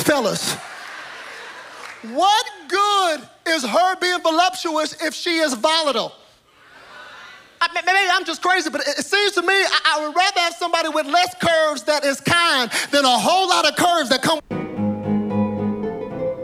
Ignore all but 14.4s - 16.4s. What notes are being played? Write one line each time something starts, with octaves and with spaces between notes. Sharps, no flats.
D#3 F#3 B3
G#2
D#3 G#3 B3
G#2 B4
D#3 G#3 B3
F2 A4
B4
C3 E3
C5